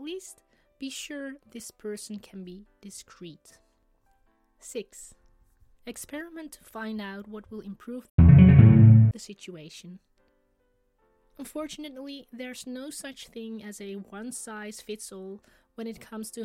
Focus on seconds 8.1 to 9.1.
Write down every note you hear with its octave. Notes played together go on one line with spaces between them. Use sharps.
E2
C#3
F#3
C#3
A2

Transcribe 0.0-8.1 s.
least, be sure this person can be discreet. 6. Experiment to find out what will improve